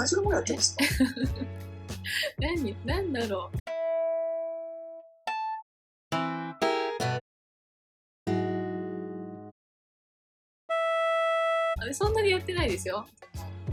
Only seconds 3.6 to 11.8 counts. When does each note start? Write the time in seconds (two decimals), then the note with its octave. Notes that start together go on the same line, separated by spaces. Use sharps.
3.67 E4
5.27 A5
6.12 E3 C4
6.62 E4 G4 G#4 A#4
7.00 G2 B2 A3 B3
8.27 G#2 F#3 G#3 E4 F#4
10.70 E5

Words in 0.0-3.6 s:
何時間ぐらいやってますか？何、なんだろう。